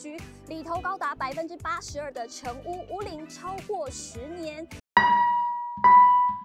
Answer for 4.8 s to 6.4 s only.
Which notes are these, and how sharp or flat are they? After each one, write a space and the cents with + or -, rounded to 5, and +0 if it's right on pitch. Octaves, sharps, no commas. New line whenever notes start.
B5 -45
B5 +0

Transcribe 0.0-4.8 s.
区里头高达百分之八十二的成屋屋龄超过十年，